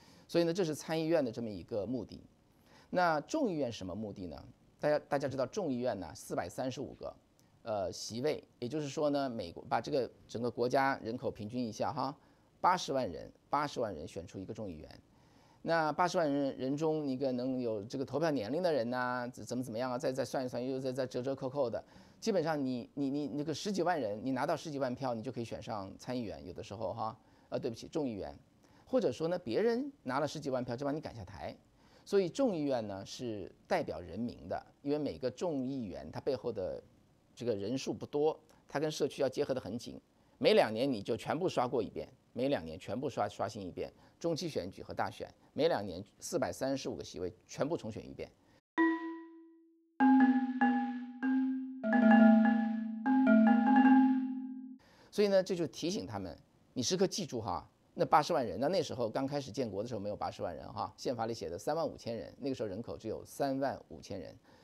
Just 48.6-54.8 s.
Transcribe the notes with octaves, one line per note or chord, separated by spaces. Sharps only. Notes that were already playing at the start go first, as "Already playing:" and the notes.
E4
C4
B3
B3
C4
A3
B3
A3
B3
A3
B3
C4
A3
B3
C4
B3
C4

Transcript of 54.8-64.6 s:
所以呢，这就提醒他们，你时刻记住哈，那八十万人，那那时候刚开始建国的时候没有八十万人哈，宪法里写的三万五千人，那个时候人口只有三万五千人，